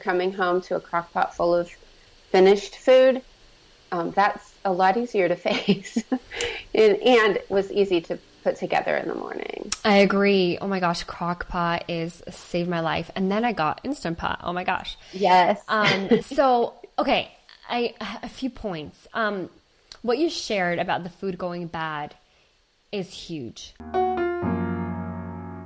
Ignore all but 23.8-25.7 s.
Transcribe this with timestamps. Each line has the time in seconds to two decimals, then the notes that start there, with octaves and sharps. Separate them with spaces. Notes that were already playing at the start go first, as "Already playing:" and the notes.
Already playing: D#2 B3
23.94 F#4
24.17 F4
24.42 F#2 F3 A#3